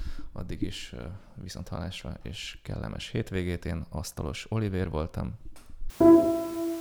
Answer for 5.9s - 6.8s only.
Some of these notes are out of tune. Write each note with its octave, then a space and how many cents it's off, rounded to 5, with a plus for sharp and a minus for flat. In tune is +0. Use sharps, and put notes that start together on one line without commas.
E4 +20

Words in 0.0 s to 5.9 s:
Addig is viszont hallásra és kellemes hétvégét. Én Asztalos Olivér voltam.